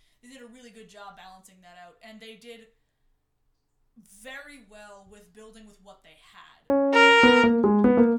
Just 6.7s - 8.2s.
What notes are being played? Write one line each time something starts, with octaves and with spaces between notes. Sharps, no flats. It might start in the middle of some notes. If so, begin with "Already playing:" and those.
Already playing: C#4
A#4
B3
A#3
G#3
B3
A#3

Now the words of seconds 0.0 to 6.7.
they did a really good job balancing that out, and they did very well with building with what they had.